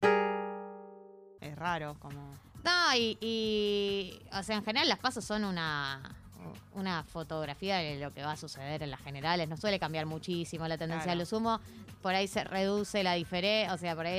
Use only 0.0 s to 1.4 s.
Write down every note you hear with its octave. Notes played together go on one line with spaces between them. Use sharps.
G3 G#4 A#4